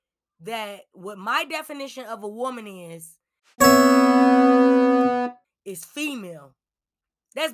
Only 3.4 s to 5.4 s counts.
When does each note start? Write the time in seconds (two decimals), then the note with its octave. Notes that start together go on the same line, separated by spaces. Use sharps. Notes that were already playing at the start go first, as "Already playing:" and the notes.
3.61 B3 C4 C#5 E5